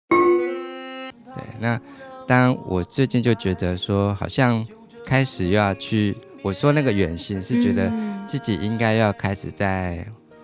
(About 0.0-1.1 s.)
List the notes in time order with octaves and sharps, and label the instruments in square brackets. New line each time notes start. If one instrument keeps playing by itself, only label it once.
[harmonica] D3 B3 [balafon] F4
[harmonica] B3
C4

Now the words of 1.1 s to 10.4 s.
对，那当我最近就觉得说，好像开始又要去。我说那个远行是觉得自己应该要开始在